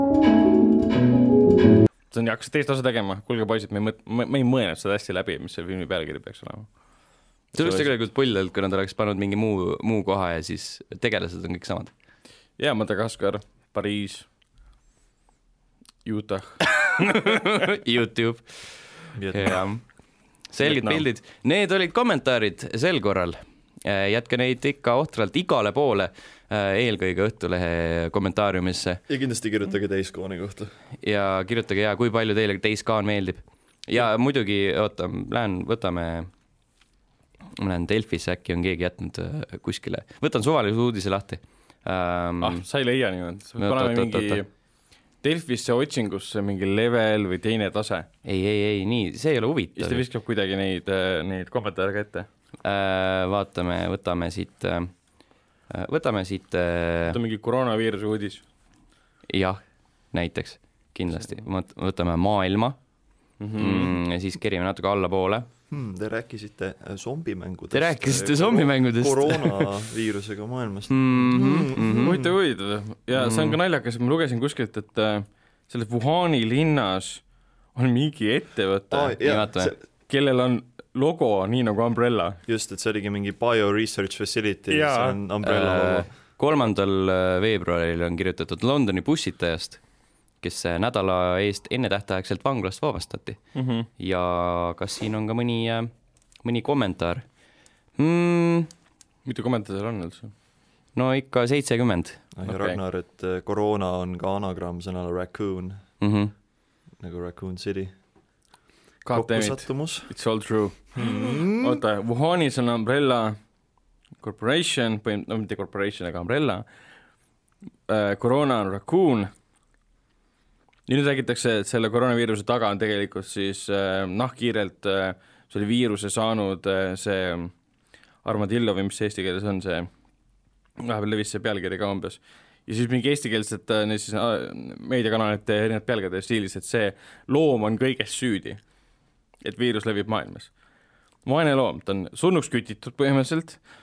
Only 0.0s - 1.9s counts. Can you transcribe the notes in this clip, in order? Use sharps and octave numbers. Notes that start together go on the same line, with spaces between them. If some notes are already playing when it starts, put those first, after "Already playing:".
Already playing: C#4
D#4
A3
F#4
A3
A3
B2
C#4
G#4
F#3
A2